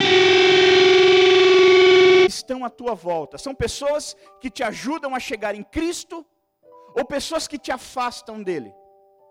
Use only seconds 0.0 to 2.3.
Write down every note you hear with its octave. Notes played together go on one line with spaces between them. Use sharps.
F#4 G4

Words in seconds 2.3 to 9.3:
estão à tua volta? São pessoas que te ajudam a chegar em Cristo ou pessoas que te afastam dele?